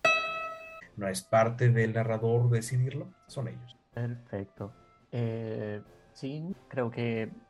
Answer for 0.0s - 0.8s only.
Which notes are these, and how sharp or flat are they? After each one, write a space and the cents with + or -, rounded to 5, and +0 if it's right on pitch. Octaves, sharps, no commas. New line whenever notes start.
E5 -25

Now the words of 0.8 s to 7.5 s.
no es parte del narrador decidirlo, son ellos. Perfecto. Eh, sí, creo que